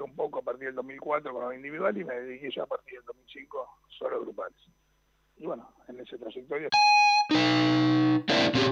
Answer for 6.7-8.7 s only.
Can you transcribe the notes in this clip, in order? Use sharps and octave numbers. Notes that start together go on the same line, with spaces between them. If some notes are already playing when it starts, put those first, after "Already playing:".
G#5
D#4 B4
G#3 A#3 C4 D4 E4
A#2 C4 C#4 E4 G4 G#4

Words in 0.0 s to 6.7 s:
un poco a partir del 2004 con los individuales y me dediqué ya a partir del 2005 solo a grupales. Y bueno, en esa trayectoria